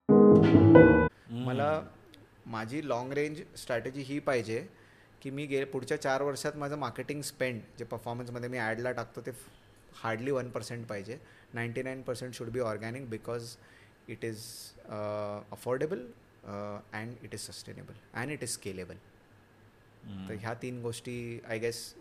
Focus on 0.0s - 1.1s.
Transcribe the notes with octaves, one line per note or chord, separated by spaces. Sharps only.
D#3 G#3 B3
A1
A2 E3
D#2 B4